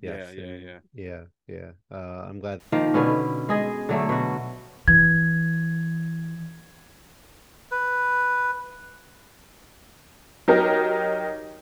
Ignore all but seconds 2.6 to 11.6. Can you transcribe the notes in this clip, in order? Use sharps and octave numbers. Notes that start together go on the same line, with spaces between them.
D#3 F3 A#3
B2 D3 B3 C#4
G#3 G#4 D#5
D3 F#3 A3
B2 F#4
E3 G#6
B4
F#3 D#4 G4 A#4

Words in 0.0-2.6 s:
Yeah, Yes. yeah, and- yeah. Yeah. Yeah. Uh, I'm glad